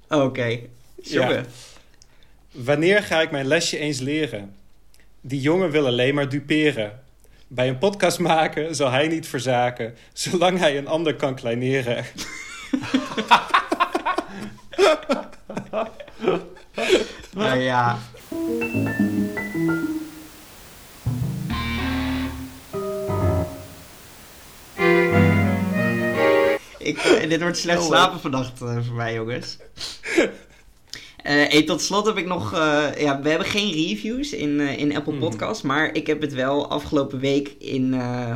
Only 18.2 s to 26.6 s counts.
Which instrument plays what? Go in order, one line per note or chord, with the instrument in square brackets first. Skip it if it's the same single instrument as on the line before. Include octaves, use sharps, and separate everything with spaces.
[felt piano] E4
A#3
E7
A1
A6
G#2
G#3
B6
E3
F6
D#4
[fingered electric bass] A#2 D3 B3
C3 D#3 F#3
[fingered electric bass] D#1 [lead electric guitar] A#3 C6
[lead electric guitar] C4 F#4
[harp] G3 D#5
G1 F#3 B4 D#5
A1 F2 C#4 F4
[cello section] F3 F4 G4 B4
G2 E3 G#3 B3 F5
F#3
A#2 D#5
D#4 G4 G#4 A#4 C#5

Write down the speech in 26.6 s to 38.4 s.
ik, eh, dit wordt slecht slapen vannacht eh, voor mij, jongens. Eh, hey, tot slot heb ik nog... ja, we hebben geen reviews in, in Apple Hmm. Podcasts, maar ik heb het wel afgelopen week in,